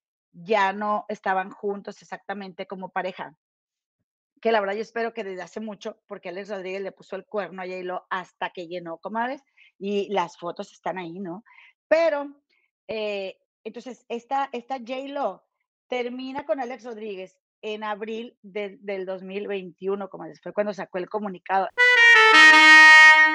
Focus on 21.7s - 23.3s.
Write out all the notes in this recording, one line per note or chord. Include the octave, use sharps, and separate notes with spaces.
B4
A#4
A4
D#4
D#4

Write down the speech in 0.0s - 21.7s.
ya no estaban juntos exactamente como pareja. Que la verdad yo espero que desde hace mucho, porque Alex Rodríguez le puso el cuerno a J-Lo hasta que llenó comadres y las fotos están ahí, ¿no? Pero, eh, entonces, esta, esta J-Lo termina con Alex Rodríguez en abril del 2021, comadre, fue cuando sacó el comunicado.